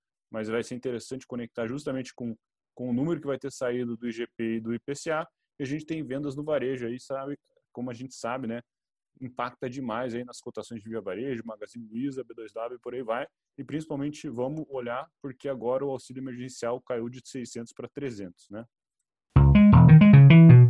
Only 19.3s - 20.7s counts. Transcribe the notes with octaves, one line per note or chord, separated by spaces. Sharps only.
C#2
G#3
E1
D#3
G#3
C#3
E3
B2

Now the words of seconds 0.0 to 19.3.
mas vai ser interessante conectar justamente com, com o número que vai ter saído do IGP e do IPCA. E a gente tem vendas no varejo aí, sabe, como a gente sabe, né? Impacta demais aí nas cotações de Via Varejo, Magazine Luiza, B2W e por aí vai. E principalmente vamos olhar porque agora o auxílio emergencial caiu de 600 para 300, né?